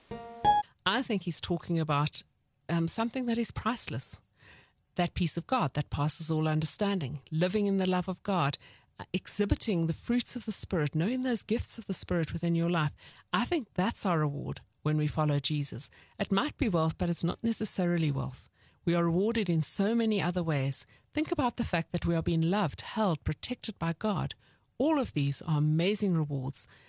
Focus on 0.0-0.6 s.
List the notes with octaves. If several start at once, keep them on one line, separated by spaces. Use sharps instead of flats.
A#3
G#5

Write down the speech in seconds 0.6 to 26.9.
I think he's talking about um, something that is priceless that peace of God that passes all understanding, living in the love of God, exhibiting the fruits of the Spirit, knowing those gifts of the Spirit within your life. I think that's our reward when we follow Jesus. It might be wealth, but it's not necessarily wealth. We are rewarded in so many other ways. Think about the fact that we are being loved, held, protected by God. All of these are amazing rewards.